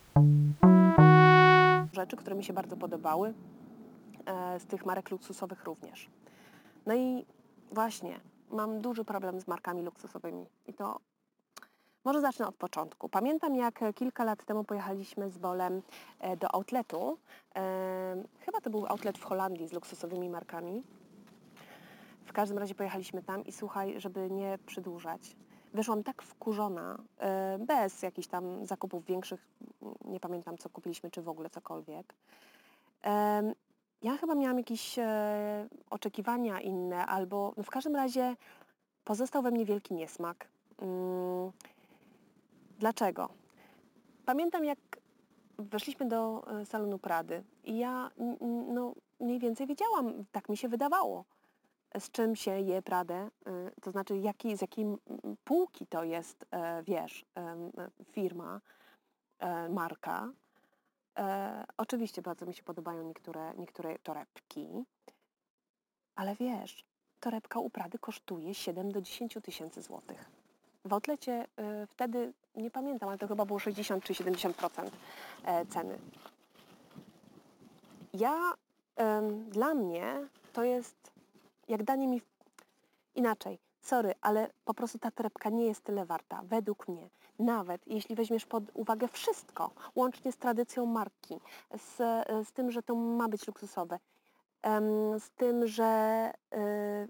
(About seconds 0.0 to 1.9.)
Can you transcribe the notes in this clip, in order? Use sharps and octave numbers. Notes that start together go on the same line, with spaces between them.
D3
F#3 E4
D#3 F#4